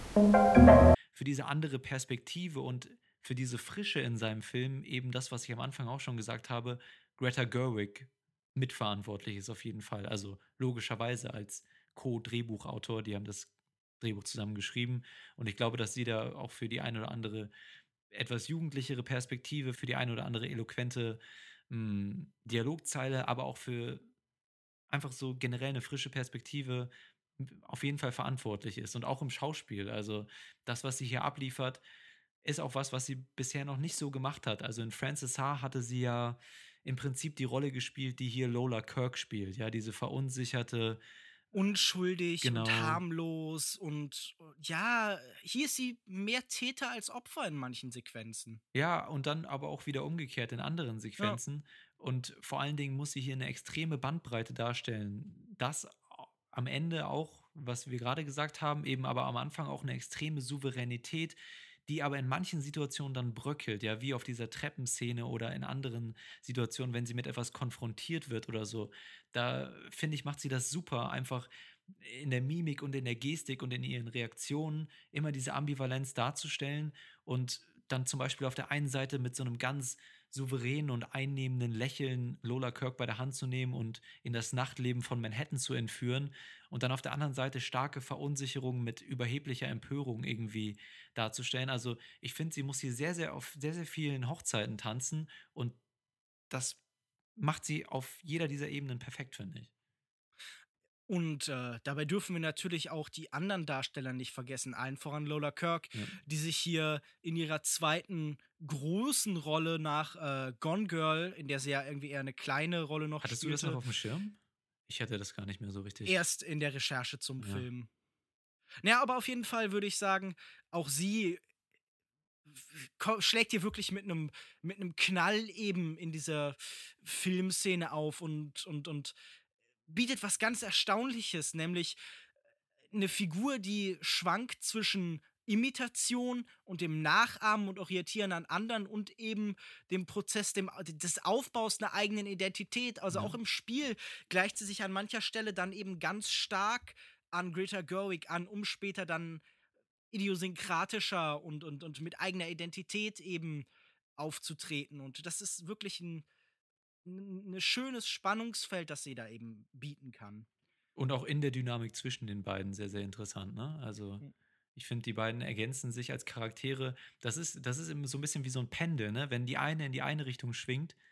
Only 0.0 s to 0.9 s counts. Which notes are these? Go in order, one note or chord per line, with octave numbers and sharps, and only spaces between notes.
G#3
C5 F5 G5
D#2 B2 B3 F5 G#6 D7
C#5 D#5 E5 A5 C6
E2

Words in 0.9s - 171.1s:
für diese andere Perspektive und für diese Frische in seinem Film eben das, was ich am Anfang auch schon gesagt habe, Greta Gerwig mitverantwortlich ist auf jeden Fall. Also logischerweise als Co-Drehbuchautor, die haben das Drehbuch zusammen geschrieben. Und ich glaube, dass sie da auch für die eine oder andere etwas jugendlichere Perspektive, für die eine oder andere eloquente mh, hm, Dialogzeile, aber auch für einfach so generell eine frische Perspektive auf jeden Fall verantwortlich ist. Und auch im Schauspiel. Also das, was sie hier abliefert, ist auch was, was sie bisher noch nicht so gemacht hat. Also in Frances Ha hatte sie ja im Prinzip die Rolle gespielt, die hier Lola Kirk spielt. Ja, diese verunsicherte, unschuldig genau. und harmlos und ja, hier ist sie mehr Täter als Opfer in manchen Sequenzen. Ja, und dann aber auch wieder umgekehrt in anderen Sequenzen. Ja. Und vor allen Dingen muss sie hier eine extreme Bandbreite darstellen. Das am Ende auch, was wir gerade gesagt haben, eben aber am Anfang auch eine extreme Souveränität, die aber in manchen Situationen dann bröckelt, ja, wie auf dieser Treppenszene oder in anderen Situationen, wenn sie mit etwas konfrontiert wird oder so. Da finde ich, macht sie das super, einfach in der Mimik und in der Gestik und in ihren Reaktionen immer diese Ambivalenz darzustellen und dann zum Beispiel auf der einen Seite mit so einem ganz souveränen und einnehmenden Lächeln Lola Kirk bei der Hand zu nehmen und in das Nachtleben von Manhattan zu entführen und dann auf der anderen Seite starke Verunsicherung mit überheblicher Empörung irgendwie darzustellen. Also ich finde, sie muss hier sehr, sehr auf sehr, sehr vielen Hochzeiten tanzen und das macht sie auf jeder dieser Ebenen perfekt, finde ich. Und äh, dabei dürfen wir natürlich auch die anderen Darsteller nicht vergessen, allen voran Lola Kirk, ja. die sich hier in ihrer zweiten großen Rolle nach äh, Gone Girl, in der sie ja irgendwie eher eine kleine Rolle noch Hattest spielte, du das noch auf dem Schirm? Ich hatte das gar nicht mehr so richtig. Erst in der Recherche zum ja. Film. Naja, aber auf jeden Fall würde ich sagen, auch sie schlägt hier wirklich mit einem mit einem Knall eben in dieser Filmszene auf und und und bietet was ganz Erstaunliches, nämlich äh, eine Figur, die schwankt zwischen Imitation und dem Nachahmen und Orientieren an anderen und eben dem Prozess dem, des Aufbaus einer eigenen Identität. Also ja. auch im Spiel gleicht sie sich an mancher Stelle dann eben ganz stark an Greta Gerwig an, um später dann idiosynkratischer und, und, und mit eigener Identität eben aufzutreten. Und das ist wirklich ein, ein ne schönes Spannungsfeld, das sie da eben bieten kann. Und auch in der Dynamik zwischen den beiden sehr, sehr interessant. Ne? Also ich finde, die beiden ergänzen sich als Charaktere. Das ist, das ist immer so ein bisschen wie so ein Pendel. Ne? Wenn die eine in die eine Richtung schwingt,